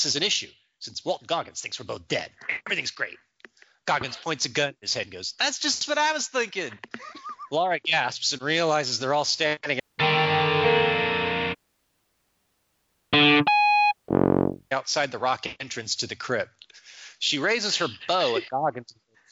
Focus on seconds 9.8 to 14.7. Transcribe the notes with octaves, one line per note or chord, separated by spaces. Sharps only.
D3 D#3 A4 G5
F2 A#3 D4
D3
G#5
F#1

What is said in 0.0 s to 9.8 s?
is an issue, since Walt Goggins thinks we're both dead. Everything's great. Goggins points a gun at his head and goes, That's just what I was thinking. Laura gasps and realizes they're all standing